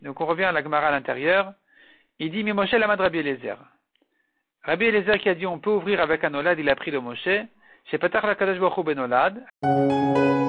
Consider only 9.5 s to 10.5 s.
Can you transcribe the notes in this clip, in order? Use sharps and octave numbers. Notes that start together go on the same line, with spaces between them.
C#3 F#5
G#5
C#3
B4